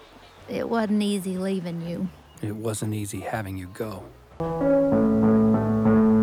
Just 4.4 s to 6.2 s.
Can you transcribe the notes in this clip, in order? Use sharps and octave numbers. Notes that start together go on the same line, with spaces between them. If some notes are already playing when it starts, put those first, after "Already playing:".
Already playing: E3
C#4
A2
A2
A3
A2